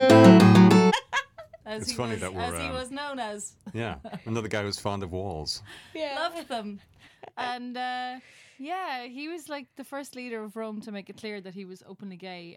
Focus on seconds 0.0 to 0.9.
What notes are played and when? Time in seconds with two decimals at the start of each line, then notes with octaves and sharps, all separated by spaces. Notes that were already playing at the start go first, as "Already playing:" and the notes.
Already playing: C4
0.10 A2 E4
0.24 F#3
0.40 A2 G#4
0.55 F#3
0.71 F#3 A4